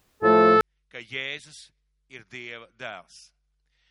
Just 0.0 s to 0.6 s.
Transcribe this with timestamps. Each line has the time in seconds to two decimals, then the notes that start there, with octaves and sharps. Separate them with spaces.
0.22 A2 F3 A3 A4